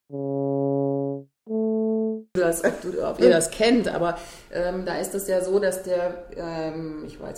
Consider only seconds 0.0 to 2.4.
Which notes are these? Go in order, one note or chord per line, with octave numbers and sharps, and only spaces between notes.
C#3
A3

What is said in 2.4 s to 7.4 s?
das, ob, du, ob ihr das kennt, aber ähm, da ist es ja so, dass der, ähm, ich weiß